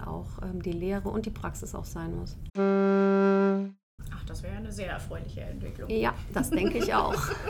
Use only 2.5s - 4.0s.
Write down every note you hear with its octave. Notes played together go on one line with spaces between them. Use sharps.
G3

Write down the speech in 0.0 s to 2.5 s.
auch ähm, die Lehre und die Praxis auch sein muss.